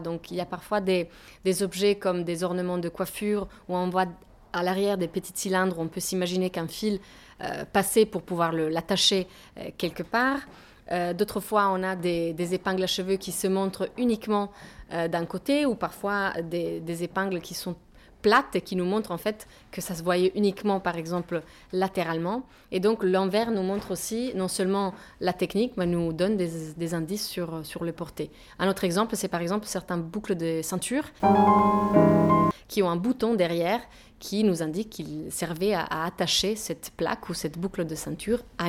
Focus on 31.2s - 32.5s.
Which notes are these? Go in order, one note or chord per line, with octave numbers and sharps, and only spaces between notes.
G#2 G3 G5
G#5
C6
C6
G2 E3 G#3
C6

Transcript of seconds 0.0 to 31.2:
Donc il y a parfois des, des objets comme des ornements de coiffure où on voit à l'arrière des petits cylindres, on peut s'imaginer qu'un fil euh, passait pour pouvoir l'attacher euh, quelque part. Euh, d'autres fois, on a des, des, épingles à cheveux qui se montrent uniquement d'un côté ou parfois des, des épingles qui sont plate et qui nous montre en fait que ça se voyait uniquement par exemple latéralement. Et donc l'envers nous montre aussi non seulement la technique, mais nous donne des, indices sur, sur le porté. Un autre exemple, c'est par exemple certains boucles de ceinture